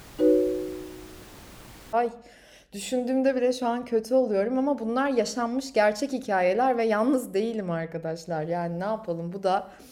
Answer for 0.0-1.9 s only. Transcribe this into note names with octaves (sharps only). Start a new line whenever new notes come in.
D#4 F#4 B4 C#5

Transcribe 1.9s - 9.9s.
Ay Düşündüğümde bile şu an kötü oluyorum ama bunlar yaşanmış gerçek hikayeler ve yalnız değilim arkadaşlar. Yani ne yapalım bu da